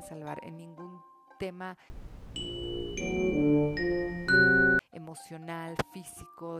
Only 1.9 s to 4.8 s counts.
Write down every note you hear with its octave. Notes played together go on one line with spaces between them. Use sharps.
A#1 F#7
E2 A2 F#3 D7
D3
F3 A#6
C3 F#3 F#6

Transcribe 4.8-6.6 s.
emocional, físico,